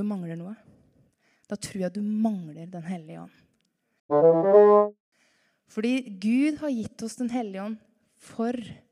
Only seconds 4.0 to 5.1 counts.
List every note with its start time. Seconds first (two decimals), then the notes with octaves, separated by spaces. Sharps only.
4.11 D3
4.22 E3
4.32 E3
4.43 G3
4.53 G#3